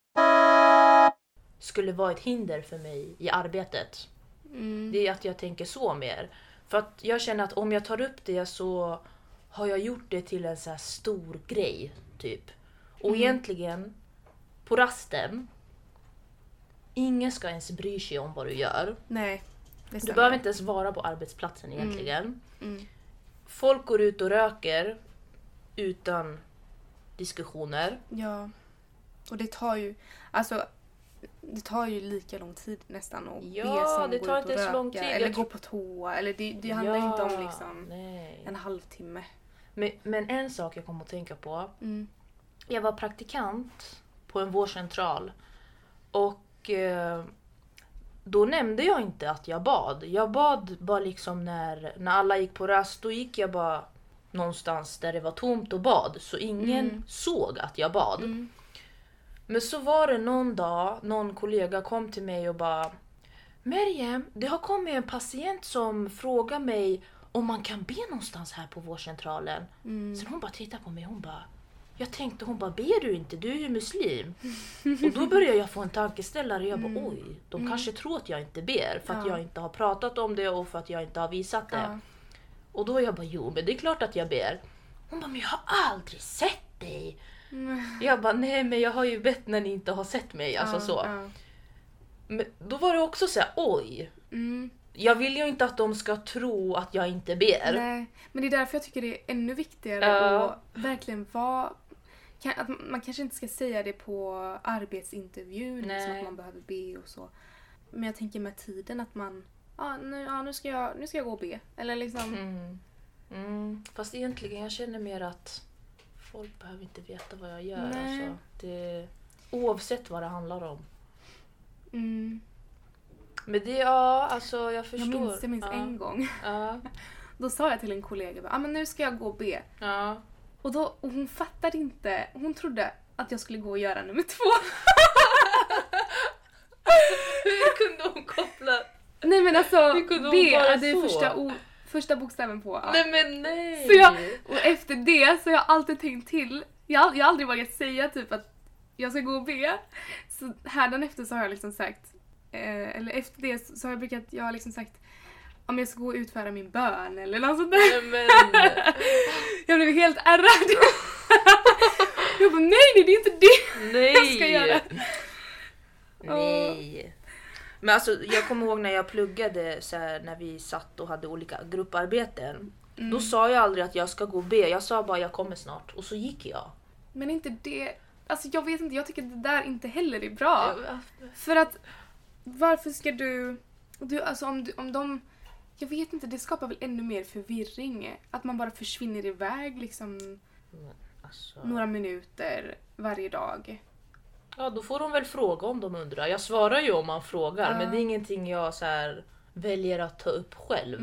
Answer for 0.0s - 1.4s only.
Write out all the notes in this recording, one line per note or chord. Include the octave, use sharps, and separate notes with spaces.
C#4 E4 D#5 G#5